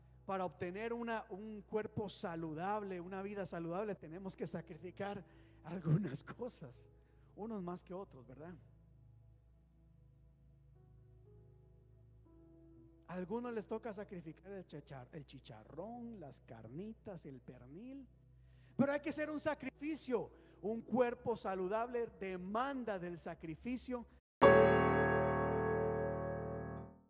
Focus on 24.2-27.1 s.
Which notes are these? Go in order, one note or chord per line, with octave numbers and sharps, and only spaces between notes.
D#1 A3 C#5